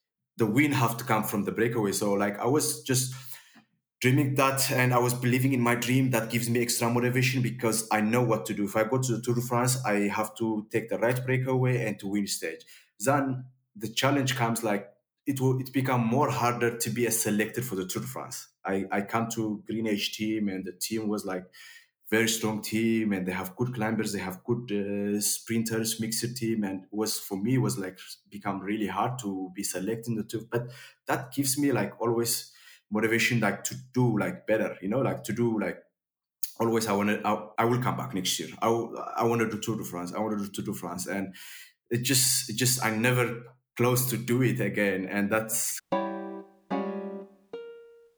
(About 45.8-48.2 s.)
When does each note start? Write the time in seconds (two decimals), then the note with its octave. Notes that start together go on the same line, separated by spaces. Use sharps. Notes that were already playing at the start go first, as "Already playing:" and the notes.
45.92 G3 E4 G4 C#5 F#5
46.70 G3 G#3 C#4 F4 F#5
47.53 A#4